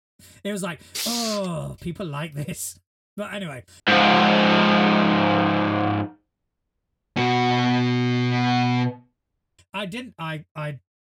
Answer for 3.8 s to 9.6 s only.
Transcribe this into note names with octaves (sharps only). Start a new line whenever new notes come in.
G#2 F3
B2 F#4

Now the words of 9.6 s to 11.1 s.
I didn't, I, I